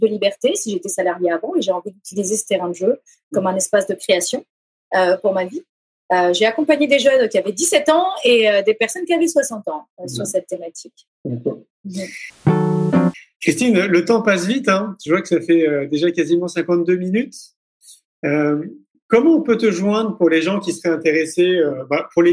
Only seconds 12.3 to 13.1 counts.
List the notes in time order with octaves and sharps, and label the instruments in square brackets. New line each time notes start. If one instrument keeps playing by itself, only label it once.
[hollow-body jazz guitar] D#3 F#3 A4
F3 F#3 C4 D4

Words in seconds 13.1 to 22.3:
Christine, le temps passe vite. Hein. Je vois que ça fait déjà quasiment 52 minutes. Comment on peut te joindre pour les gens qui seraient intéressés euh, bah, Pour les